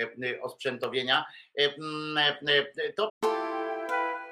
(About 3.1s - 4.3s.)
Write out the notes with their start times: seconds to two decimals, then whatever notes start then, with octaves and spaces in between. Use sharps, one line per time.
3.23 E4 F4 G4 A4 G5 C6
3.89 B4 F5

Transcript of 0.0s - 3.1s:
osprzętowienia. Yy, to